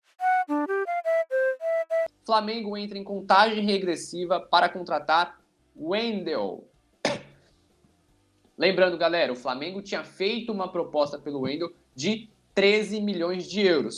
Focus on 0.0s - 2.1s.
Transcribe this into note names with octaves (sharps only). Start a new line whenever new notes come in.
F#5
D4
G4
F5
E5
C5
E5
E5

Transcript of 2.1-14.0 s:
Flamengo entra em contagem regressiva para contratar Wendel. Lembrando, galera, o Flamengo tinha feito uma proposta pelo Wendel de 13 milhões de euros.